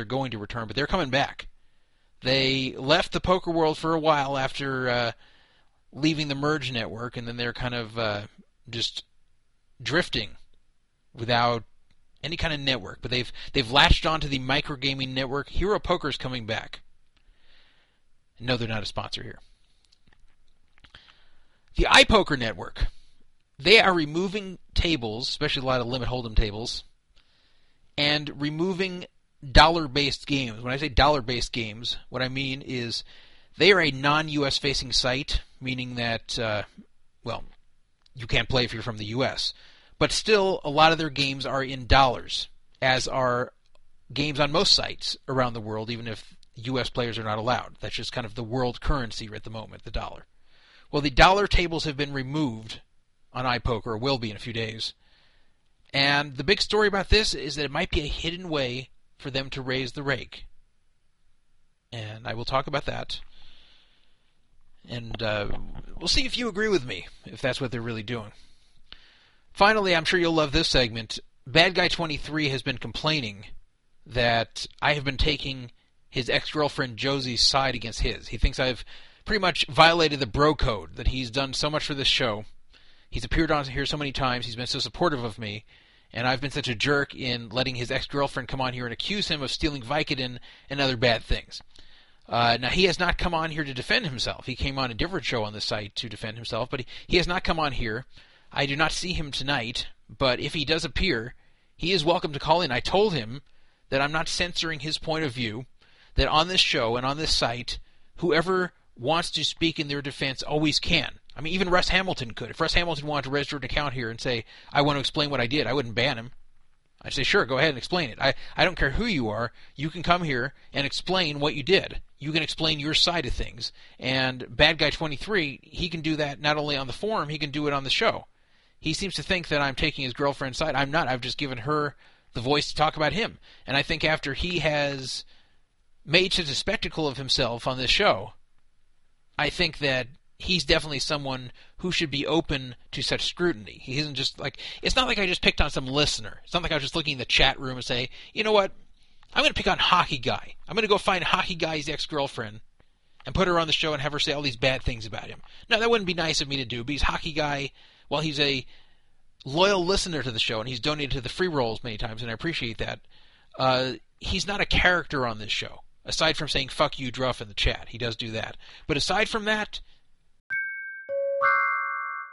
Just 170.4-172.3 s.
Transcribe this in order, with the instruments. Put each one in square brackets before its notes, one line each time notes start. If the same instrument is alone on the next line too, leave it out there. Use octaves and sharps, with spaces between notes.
[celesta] G6 C#7
C#5
C#6 D6 E6 F#6 G6 C7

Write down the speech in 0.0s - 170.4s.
going to return, but they're coming back. They left the poker world for a while after uh, leaving the Merge network, and then they're kind of uh, just drifting without any kind of network. But they've they've latched onto the microgaming network. Hero Poker's coming back. No, they're not a sponsor here. The iPoker network. They are removing tables, especially a lot of limit hold'em tables, and removing dollar-based games. When I say dollar-based games, what I mean is they are a non-U.S. facing site, meaning that uh, well, you can't play if you're from the U.S. But still, a lot of their games are in dollars, as are games on most sites around the world, even if U.S. players are not allowed. That's just kind of the world currency at the moment, the dollar. Well, the dollar tables have been removed on iPoker, will be in a few days. And the big story about this is that it might be a hidden way for them to raise the rake. And I will talk about that. And uh, we'll see if you agree with me, if that's what they're really doing. Finally, I'm sure you'll love this segment. Bad Guy 23 has been complaining that I have been taking his ex girlfriend Josie's side against his. He thinks I've pretty much violated the bro code, that he's done so much for this show. He's appeared on here so many times, he's been so supportive of me, and I've been such a jerk in letting his ex girlfriend come on here and accuse him of stealing Vicodin and other bad things. Uh, now, he has not come on here to defend himself. He came on a different show on the site to defend himself, but he, he has not come on here. I do not see him tonight, but if he does appear, he is welcome to call in. I told him that I'm not censoring his point of view, that on this show and on this site, whoever wants to speak in their defense always can. I mean, even Russ Hamilton could. If Russ Hamilton wanted to register an account here and say, I want to explain what I did, I wouldn't ban him. I'd say, sure, go ahead and explain it. I, I don't care who you are. You can come here and explain what you did. You can explain your side of things. And Bad Guy 23, he can do that not only on the forum, he can do it on the show. He seems to think that I'm taking his girlfriend's side. I'm not. I've just given her the voice to talk about him. And I think after he has made such a spectacle of himself on this show, I think that he's definitely someone who should be open to such scrutiny. He isn't just like it's not like I just picked on some listener. It's not like I was just looking in the chat room and say, you know what, I'm going to pick on Hockey Guy. I'm going to go find Hockey Guy's ex-girlfriend and put her on the show and have her say all these bad things about him. No, that wouldn't be nice of me to do because Hockey Guy, while he's a loyal listener to the show and he's donated to the free rolls many times, and I appreciate that. Uh, he's not a character on this show. Aside from saying "fuck you, Druff" in the chat, he does do that. But aside from that,